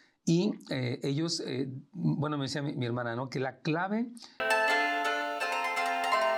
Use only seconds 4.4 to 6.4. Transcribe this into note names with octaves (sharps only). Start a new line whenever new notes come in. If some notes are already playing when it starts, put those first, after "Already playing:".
Already playing: A3 C4 E4
A5
D4 F4 A4
D4 F4 A4
C4 F4 A4 A5
A#5
C6
C4 F4 A4 C6
A#5
A#5
A3 E4 G4 C6
A#5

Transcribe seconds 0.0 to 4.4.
Y eh, ellos, eh, bueno, me decía mi, hermana, ¿no? Que la clave